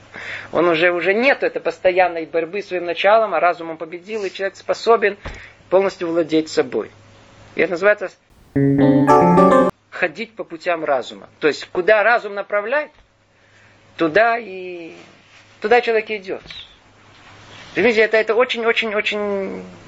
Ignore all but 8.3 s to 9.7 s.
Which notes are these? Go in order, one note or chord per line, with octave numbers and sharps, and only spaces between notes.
C#3
C#3 C4 D4
F#4 A4 D5 G#5
F3
F#3 C#4 G4 D5
C4 C#4 C5 D5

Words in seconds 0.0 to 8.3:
Он уже, уже нет этой постоянной борьбы своим началом, а разумом победил, и человек способен полностью владеть собой. И это называется